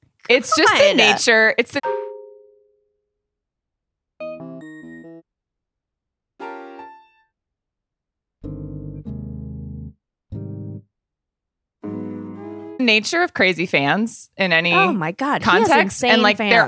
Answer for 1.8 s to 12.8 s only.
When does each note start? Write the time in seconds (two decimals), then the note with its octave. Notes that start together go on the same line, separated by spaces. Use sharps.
1.83 G4 G#4 C5 A#5
4.20 E2 D#5
4.40 C3 E3
4.61 D#3 A#6
4.82 E2
5.03 E3
6.39 C#4 F4 G4 A#4 A5 A#5
6.79 A5
8.44 G1 D3 D#3 C4
9.05 D#2 C3 G#3 A#3
10.32 G#2 C3 D#3 G3
11.84 G#2 F#3 B3
12.36 E4 G#4